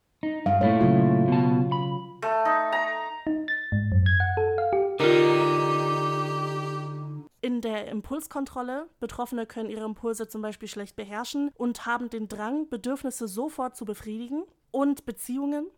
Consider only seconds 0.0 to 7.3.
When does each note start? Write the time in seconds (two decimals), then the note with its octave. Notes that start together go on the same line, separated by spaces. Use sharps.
0.23 D#4
0.46 G2 F5
0.61 A#2 A3 E4 C#5
0.81 C#3 F#3 F4
1.28 B2 A5
1.72 B5
2.22 A3
2.45 D#4
2.72 A#5
3.27 D#4
3.48 A6
3.72 G#2
3.92 F#2
4.06 G#6
4.20 F#5
4.37 A4
4.58 F5
4.73 G4
5.00 D3 D#4 F4 G4 A#4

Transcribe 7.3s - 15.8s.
In der Impulskontrolle. Betroffene können ihre Impulse zum Beispiel schlecht beherrschen und haben den Drang, Bedürfnisse sofort zu befriedigen und Beziehungen.